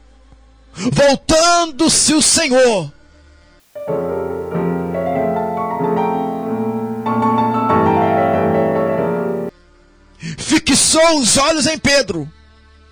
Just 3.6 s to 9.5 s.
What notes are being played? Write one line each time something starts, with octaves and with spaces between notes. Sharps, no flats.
D5
F2 C#3 F3 A4 C#5
G4 A#4
A4
F2 C#3 F3 G4 A#4
C#5 E5
F5
C#3 F3 A3 E5 G5
F5 A5
C#6
A#5
C#3 F3 A3 A5
G5 A#5
A#2 A3
A#2 A3 A5 C#6
A5 C#6
A5 C#6
C#6 E6
G2 E3 A3 A5 C#6
G5 A#5
F5
E5 G5
C#5 E5
G2 E3 A3 E5 G5
C#5 E5
A4 C#5
E5
C#3 F3 A#3 A#4 D5
G4